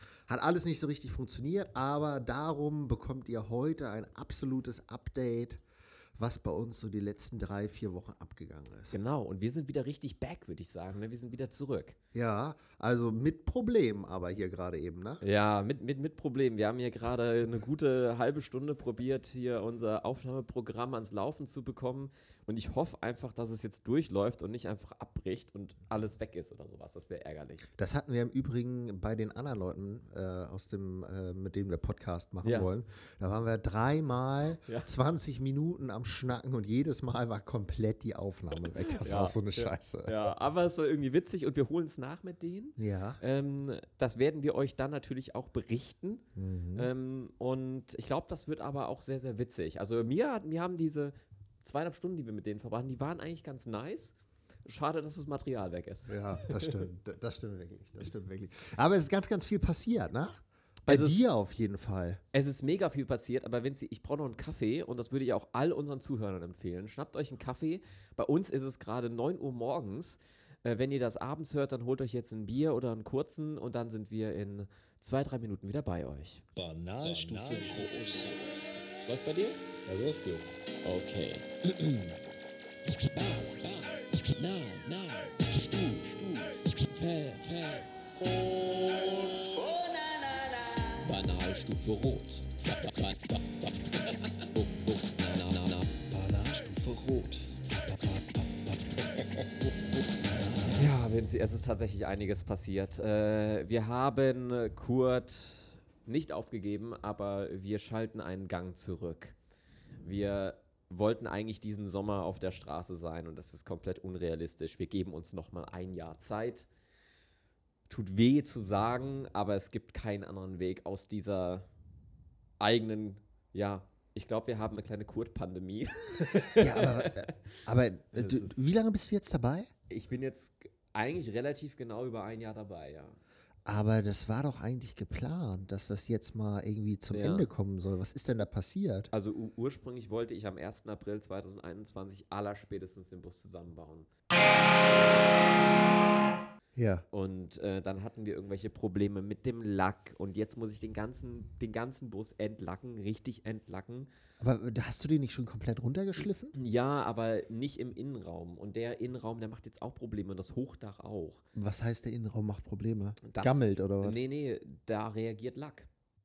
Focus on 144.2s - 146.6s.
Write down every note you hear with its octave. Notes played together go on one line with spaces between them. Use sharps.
F3 G#3